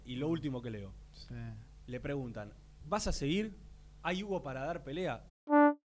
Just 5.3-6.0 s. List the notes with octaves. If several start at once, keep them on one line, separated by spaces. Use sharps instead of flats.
D4